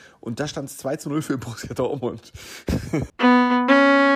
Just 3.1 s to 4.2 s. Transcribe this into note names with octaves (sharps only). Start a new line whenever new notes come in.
B3
C#4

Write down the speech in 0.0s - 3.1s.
und da stand es 2 zu 0 für Borussia Dortmund.